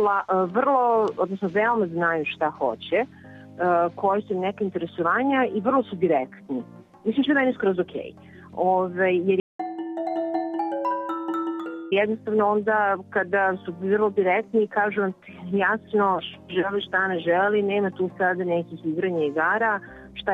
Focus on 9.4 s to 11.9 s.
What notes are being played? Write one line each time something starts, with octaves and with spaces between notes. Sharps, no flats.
E4 F#5
E4
E4 E5
F#5
E4 E5
E4 F#5
E4
G#5
C#5
B5
C#5
E4 E6
E4
E6
E4
D#6
B4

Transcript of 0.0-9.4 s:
la, e, vrlo, odnosno veoma znaju šta hoće, e, koji su neke interesovanja i vrlo su direktni Mislim što je meni skroz okej. Okay. Ove, jer